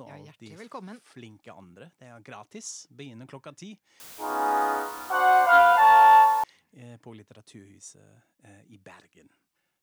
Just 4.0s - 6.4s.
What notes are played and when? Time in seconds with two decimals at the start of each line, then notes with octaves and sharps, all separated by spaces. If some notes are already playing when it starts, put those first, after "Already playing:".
4.21 B3 C#4 D#4 F4 G#4
5.10 D4 F#4 C5 F#5
5.46 B4 F5
5.77 A#4 C#5 A5